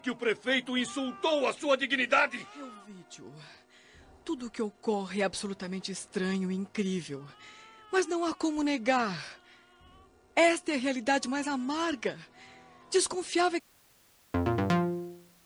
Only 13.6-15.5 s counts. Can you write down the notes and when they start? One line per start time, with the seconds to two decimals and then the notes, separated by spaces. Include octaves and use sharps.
14.34 F2
14.46 A#2
14.58 G2
14.70 F3